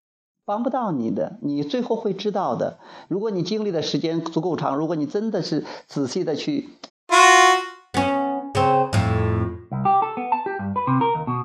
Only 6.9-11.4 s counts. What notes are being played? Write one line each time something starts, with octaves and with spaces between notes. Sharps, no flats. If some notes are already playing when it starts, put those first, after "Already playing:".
F4 F#4
B3 C#4
C#3 C4
F2 A2
C2
G4
A4
B3
A5
G4
G2
B4
C3
A#4
D#2
B2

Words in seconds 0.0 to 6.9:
帮不到你的，你最后会知道的。如果你经历的时间足够长，如果你真的是仔细的去